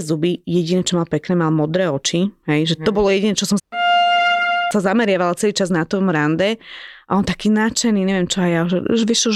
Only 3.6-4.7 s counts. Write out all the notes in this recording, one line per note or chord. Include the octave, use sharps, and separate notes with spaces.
F5